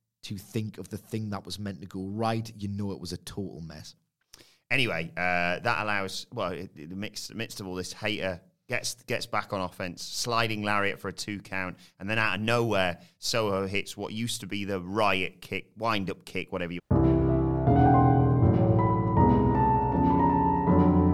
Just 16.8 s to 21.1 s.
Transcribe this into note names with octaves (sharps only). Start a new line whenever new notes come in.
C2 C3 E3
E5
E1 D#2 C#3 F5
F#5
G5
C6
A1 A2 F#3
B5
C2 B2 G#3 B3 A#5
A5
E2 C#3 F3 A5
B5
A#5
A5
F2 D3 F#3 B5